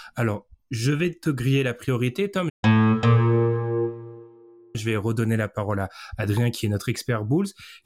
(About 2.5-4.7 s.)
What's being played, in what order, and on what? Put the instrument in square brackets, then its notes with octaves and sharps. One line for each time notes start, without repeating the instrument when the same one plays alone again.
[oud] A2
A#2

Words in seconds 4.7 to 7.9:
Je vais redonner la parole à Adrien, qui est notre expert Bulls.